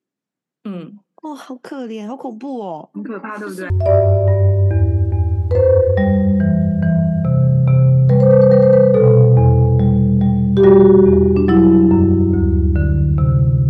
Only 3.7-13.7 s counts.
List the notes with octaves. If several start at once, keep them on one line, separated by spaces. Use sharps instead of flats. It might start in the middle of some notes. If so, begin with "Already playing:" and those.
Already playing: F#2
E5
G2 D5
G2
E2
E2
B4
F#2 C5
G3
E3
E3
C3
C3
G3 B4
C5
B4
C5
G3 B4
C5
B4
B2 A4
E2
G3
G3
G4
G3 F#4
E2
D4
F#3 E4
F#2
D2
D3
C3